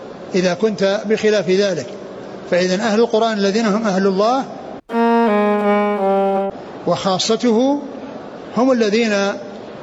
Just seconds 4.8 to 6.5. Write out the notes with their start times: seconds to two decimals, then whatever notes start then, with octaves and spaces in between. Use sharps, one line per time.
4.92 A#3
5.28 G#3
5.64 G#3
6.00 G3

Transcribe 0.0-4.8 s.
إذا كنت بخلاف ذلك. فإذا أهل القرآن الذين هم أهل الله